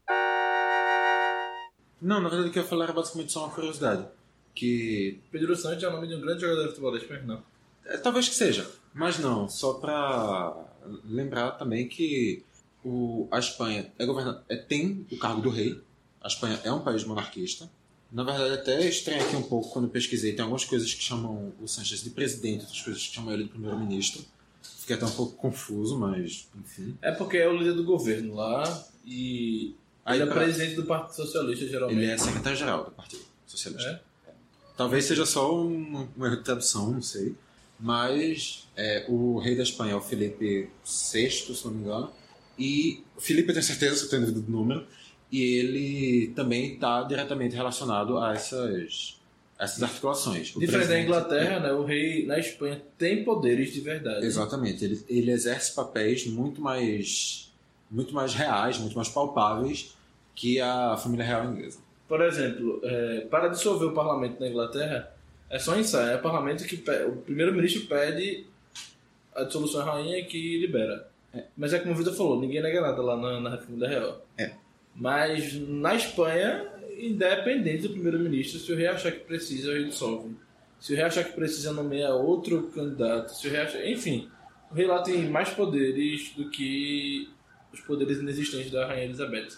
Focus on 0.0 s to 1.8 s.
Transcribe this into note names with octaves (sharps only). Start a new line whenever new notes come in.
F#4 A#4 D5 F#5 G5 A#5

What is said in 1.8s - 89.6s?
Não, na verdade o que eu ia falar era basicamente só uma curiosidade. Que. Pedro Santos é o nome de um grande jogador de futebol da Espanha, não. é, talvez que seja, mas não, só para lembrar também que o, a Espanha é governada, é, tem o cargo do rei. A Espanha é um país monarquista. Na verdade, até estranho aqui um pouco quando pesquisei. Tem algumas coisas que chamam o Sanchez de presidente, outras coisas que chamam ele de primeiro-ministro. Fiquei até um pouco confuso, mas enfim. É porque é o líder do governo lá e Aí ele é pra- presidente do Partido Socialista, geralmente. Ele é secretário-geral do Partido Socialista. É? Talvez seja só um, um erro de tradução, não sei. Mas é, o rei da Espanha é o Felipe VI, se não me engano. E o Felipe, eu tenho certeza, eu tenho dúvida do número. E ele também está diretamente relacionado a essas, a essas articulações. O Diferente da Inglaterra, né, o rei na Espanha tem poderes de verdade. Exatamente. Ele, ele exerce papéis muito mais, muito mais reais, muito mais palpáveis que a família real inglesa. Por exemplo, é, para dissolver o parlamento na Inglaterra, é só ensaio. É o parlamento que pe- o primeiro-ministro pede a dissolução da rainha que libera. Mas é como o Vitor falou, ninguém nega nada lá na, na República Real. É. Mas na Espanha, independente do primeiro-ministro, se o rei achar que precisa, o rei dissolve. Se o rei achar que precisa, nomear outro candidato. Se o rei achar... Enfim, o rei lá tem mais poderes do que os poderes inexistentes da rainha Elizabeth.